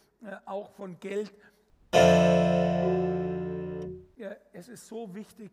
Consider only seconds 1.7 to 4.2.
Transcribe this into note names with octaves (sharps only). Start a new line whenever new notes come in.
F2 D3 F3 C5 E5
F#4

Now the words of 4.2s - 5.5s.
Es ist so wichtig,